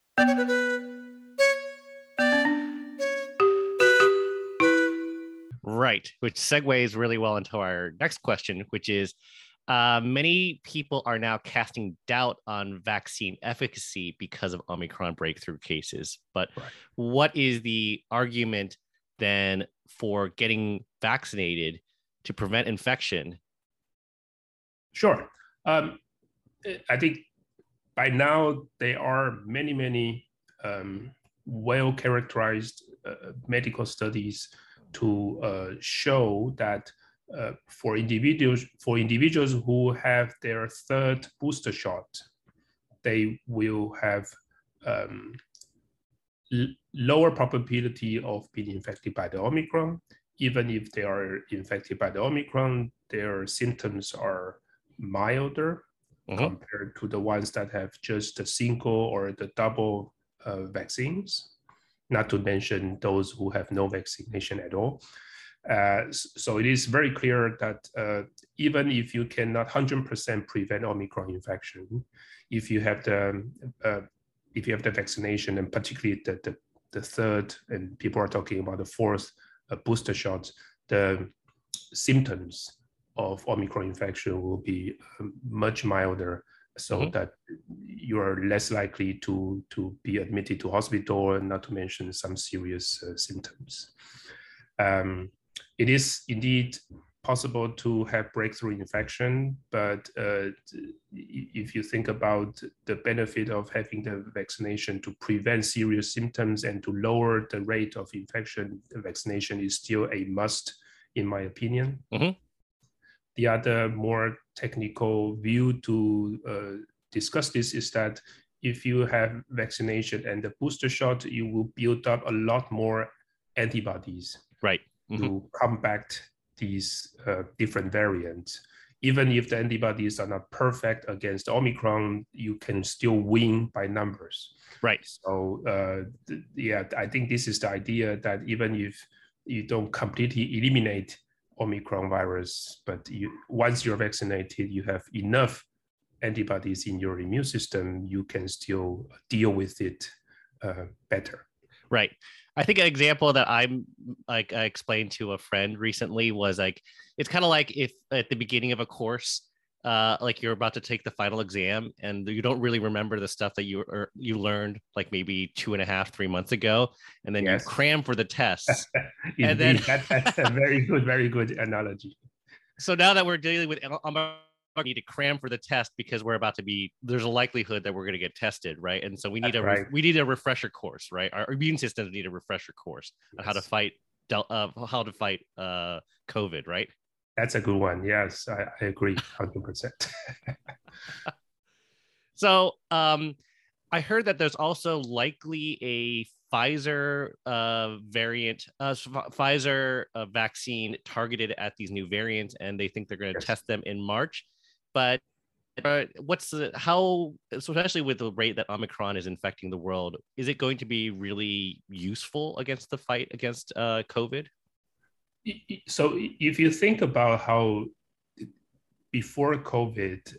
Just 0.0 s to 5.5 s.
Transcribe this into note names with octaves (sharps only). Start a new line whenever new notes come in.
B3 D5
C#5
B4
B4
C#5
B3 D5
C#4
D4
C#5
G4
F#4 B4
G4
E4 B4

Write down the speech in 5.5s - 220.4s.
Right, which segues really well into our next question, which is. Uh, many people are now casting doubt on vaccine efficacy because of Omicron breakthrough cases. But right. what is the argument then for getting vaccinated to prevent infection? Sure. Um, I think by now there are many, many um, well characterized uh, medical studies to uh, show that uh, for individuals for individuals who have their third booster shot, they will have um, lower probability of being infected by the Omicron. Even if they are infected by the Omicron, their symptoms are milder mm-hmm. compared to the ones that have just the single or the double uh, vaccines, not to mention those who have no vaccination at all. Uh, so it is very clear that uh, even if you cannot 100% prevent Omicron infection, if you have the uh, if you have the vaccination and particularly the, the, the third and people are talking about the fourth uh, booster shot, the symptoms of Omicron infection will be um, much milder so mm-hmm. that you are less likely to to be admitted to hospital and not to mention some serious uh, symptoms um, it is indeed possible to have breakthrough infection, but uh, if you think about the benefit of having the vaccination to prevent serious symptoms and to lower the rate of infection, the vaccination is still a must, in my opinion. Mm-hmm. The other more technical view to uh, discuss this is that if you have vaccination and the booster shot, you will build up a lot more antibodies. Right mm-hmm. to combat these uh, different variants. Even if the antibodies are not perfect against Omicron, you can still win by numbers. Right. So, uh, th- yeah, I think this is the idea that even if you don't completely eliminate Omicron virus, but you, once you're vaccinated, you have enough antibodies in your immune system, you can still deal with it uh, better. Right. I think an example that I'm like I explained to a friend recently was like it's kind of like if at the beginning of a course, uh, like you're about to take the final exam and you don't really remember the stuff that you or you learned like maybe two and a half, three months ago, and then yes. you cram for the tests. and then that, that's a very good, very good analogy. So now that we're dealing with I'm need to cram for the test because we're about to be there's a likelihood that we're going to get tested right and so we need That's a right. we need a refresher course right our immune systems need a refresher course yes. on how to fight uh, how to fight uh, covid right that's a good one. Yes i, I agree 100% so um i heard that there's also likely a Pfizer uh, variant, uh, Pfizer uh, vaccine targeted at these new variants, and they think they're going to yes. test them in March. But but what's the how especially with the rate that omicron is infecting the world is it going to be really useful against the fight against uh, covid so if you think about how before covid